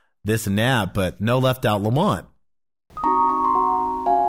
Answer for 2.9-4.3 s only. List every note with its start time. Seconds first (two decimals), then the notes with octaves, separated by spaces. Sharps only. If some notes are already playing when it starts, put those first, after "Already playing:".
2.97 D#6
3.03 C4 D#4 F#4 A#5 C#6
3.29 A#5 C#6
3.44 C6
3.55 C4 D#4 F#4 F#5 A#5
4.06 C#4 F#4 F5 G#5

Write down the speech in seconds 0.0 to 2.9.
this and that, but no left out Lamont.